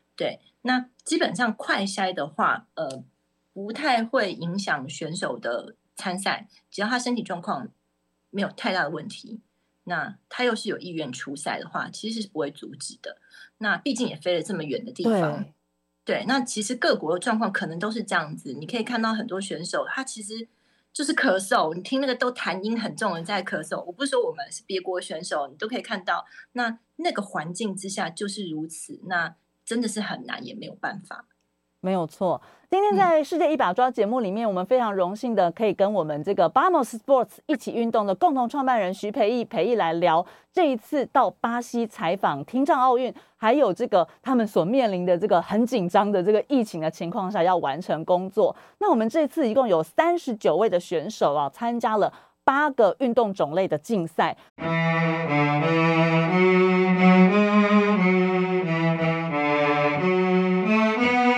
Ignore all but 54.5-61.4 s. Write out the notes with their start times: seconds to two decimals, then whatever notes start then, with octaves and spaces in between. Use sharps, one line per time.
54.61 E3
55.27 D3
55.61 E3
56.28 F#3
56.96 F#3
57.29 G#3
57.96 F#3
58.64 E3
58.97 E3
59.31 D3
59.98 F#3
60.65 A3
60.98 B3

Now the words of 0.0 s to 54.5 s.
对，那基本上快筛的话，呃，不太会影响选手的参赛，只要他身体状况没有太大的问题，那他又是有意愿出赛的话，其实是不会阻止的。那毕竟也飞了这么远的地方，对，那其实各国的状况可能都是这样子。你可以看到很多选手，他其实就是咳嗽，你听那个都痰音很重的在咳嗽。我不是说我们是别国选手，你都可以看到，那那个环境之下就是如此。那真的是很难，也没有办法。没有错，今天在世界一把抓节目里面，我们非常荣幸的可以跟我们这个 Bamos Sports 一起运动的共同创办人徐培义培义来聊这一次到巴西采访听障奥运，还有这个他们所面临的这个很紧张的这个疫情的情况下要完成工作。那我们这次一共有三十九位的选手啊，参加了八个运动种类的竞赛。